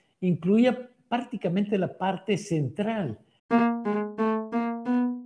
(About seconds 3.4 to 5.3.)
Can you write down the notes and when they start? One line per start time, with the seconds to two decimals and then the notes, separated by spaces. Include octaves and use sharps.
3.51 A#3
3.85 G#3
4.18 A3
4.52 A#3
4.86 B3